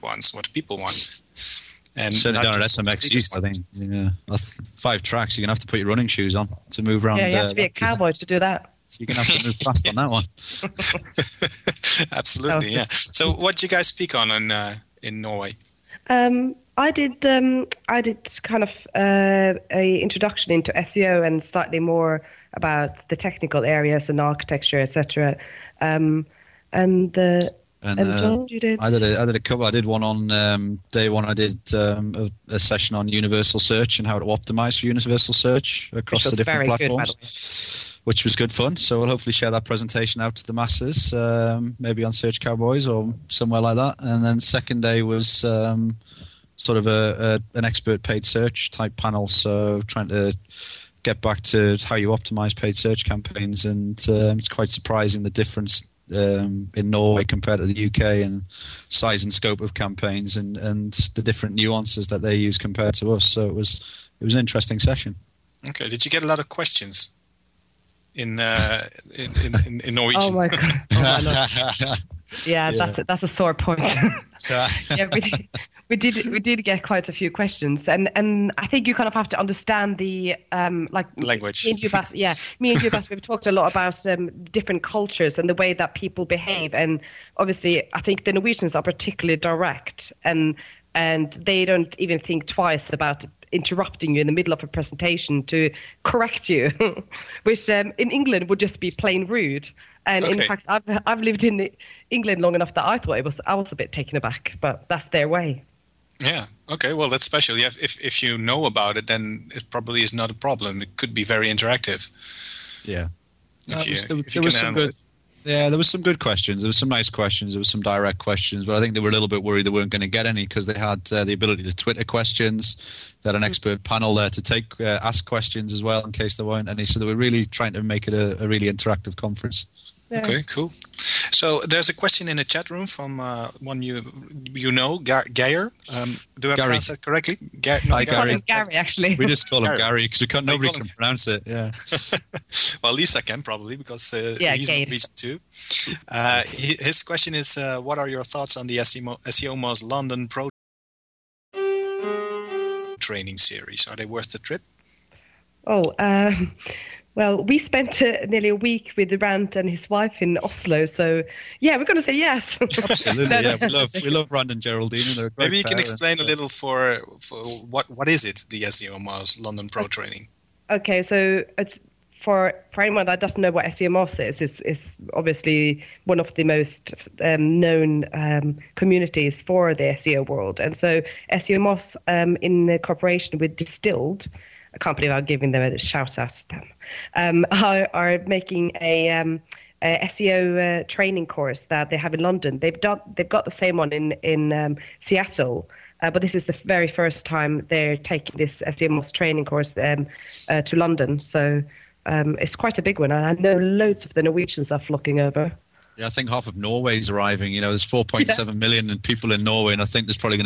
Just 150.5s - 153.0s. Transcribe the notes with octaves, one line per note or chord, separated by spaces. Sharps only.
G4
G#3
G4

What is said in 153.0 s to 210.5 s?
Training Series? Are they worth the trip? Oh, um, well, we spent uh, nearly a week with Rand and his wife in Oslo, so yeah, we're going to say yes. Absolutely. No, yeah, we love we love Rand and Geraldine. And they're great Maybe you can explain a and, little for, for what what is it, the SEOmoz London Pro Training? Okay, so it's for for anyone that doesn't know what SEOmoz is, is is obviously one of the most um, known um, communities for the SEO world, and so SEOmoz, um, in the cooperation with Distilled, a company I'm giving them a shout out them, um, are, are making a. Um, a SEO uh, training course that they have in London. They've done. They've got the same one in in um, Seattle, uh, but this is the very first time they're taking this SEOmoz training course um, uh, to London. So um, it's quite a big one, I know loads of the Norwegians are flocking over. Yeah, I think half of Norway's arriving. You know, there's 4.7 million in people in Norway, and I think there's probably going